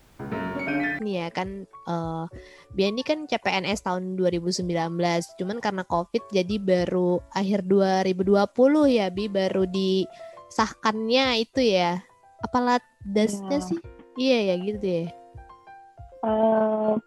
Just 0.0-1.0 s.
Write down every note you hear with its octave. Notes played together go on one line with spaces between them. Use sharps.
C#2
F#2
C#4 C#7
D3 F5 G6 D#7
A6 B6